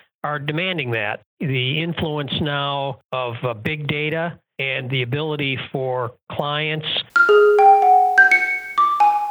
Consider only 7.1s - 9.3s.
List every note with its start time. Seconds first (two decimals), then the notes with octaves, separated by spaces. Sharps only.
7.16 F6
7.29 G#4
7.59 G5
7.82 F#5
8.18 G6
8.31 C#7
8.78 D6
9.00 G#5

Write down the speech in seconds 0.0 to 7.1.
are demanding that. The influence now of uh, big data and the ability for clients